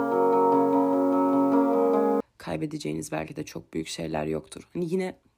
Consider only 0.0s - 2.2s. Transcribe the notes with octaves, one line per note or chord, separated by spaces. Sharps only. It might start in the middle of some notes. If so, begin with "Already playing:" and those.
Already playing: C#3 A#3
F#3
F#3
C#3
C#3
F#3
F#3
C#3
C#3 A#3
G#3
G#3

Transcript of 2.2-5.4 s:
kaybedeceğiniz belki de çok büyük şeyler yoktur. Hani yine